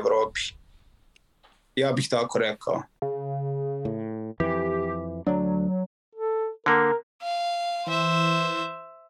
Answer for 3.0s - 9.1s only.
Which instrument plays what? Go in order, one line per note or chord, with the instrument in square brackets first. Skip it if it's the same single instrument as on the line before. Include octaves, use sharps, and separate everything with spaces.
[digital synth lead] C#3
[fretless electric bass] A2
[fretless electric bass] F2 E3 [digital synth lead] G4
[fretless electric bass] D2 D4 [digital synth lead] F#3
[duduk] A4
[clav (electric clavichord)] D3 A#3 [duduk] A#4
[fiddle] F5
[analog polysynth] E3 [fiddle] C5 E5